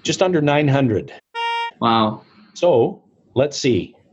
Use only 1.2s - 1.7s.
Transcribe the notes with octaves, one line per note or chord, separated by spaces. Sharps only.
A#4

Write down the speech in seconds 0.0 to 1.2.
Just under 900.